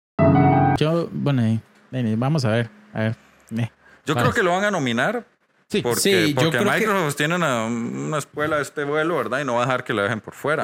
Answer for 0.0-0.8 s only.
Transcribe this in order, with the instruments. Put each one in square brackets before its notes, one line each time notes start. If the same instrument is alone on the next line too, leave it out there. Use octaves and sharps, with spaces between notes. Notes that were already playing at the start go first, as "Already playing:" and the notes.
[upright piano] G1 F#2 C#3 E3 E5
F#5
G5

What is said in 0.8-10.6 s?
Yo, bueno, vamos a ver. A ver. Eh. Yo creo que lo van a nominar Sí, porque, Sí, yo porque que- Microsoft tiene una, una escuela de este vuelo, ¿verdad? Y no va a dejar que lo dejen por fuera.